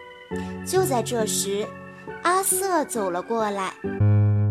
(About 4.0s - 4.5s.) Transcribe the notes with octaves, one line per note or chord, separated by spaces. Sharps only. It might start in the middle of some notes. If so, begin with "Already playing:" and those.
Already playing: G#2